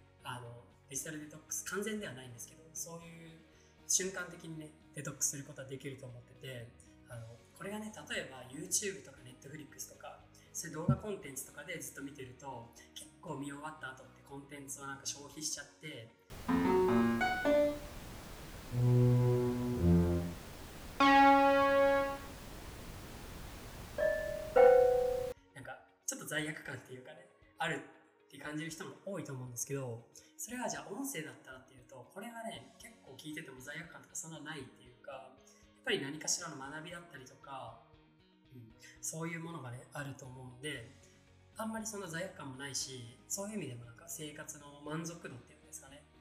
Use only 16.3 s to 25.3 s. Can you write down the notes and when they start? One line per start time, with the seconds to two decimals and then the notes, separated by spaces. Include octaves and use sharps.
16.49 F2
16.65 F#3
16.88 A#2
17.21 F#5
17.45 D4
18.71 B2
19.80 F2
21.00 C#4
23.98 D5 D#5
24.56 B4 C5 E5 F#5 G5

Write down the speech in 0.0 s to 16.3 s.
あの、デジタルデトックス完全ではないんですけど、そういう瞬間的にねデトックスすることはできると思っててあの これがね例えば YouTube とか Netflix とか そういう動画コンテンツとかでずっと見てると結構見終わった後ってコンテンツをなんか消費しちゃって